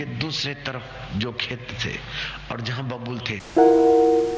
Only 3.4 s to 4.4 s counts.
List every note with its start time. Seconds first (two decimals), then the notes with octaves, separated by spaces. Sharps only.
3.57 E4 F4 A#4 F#5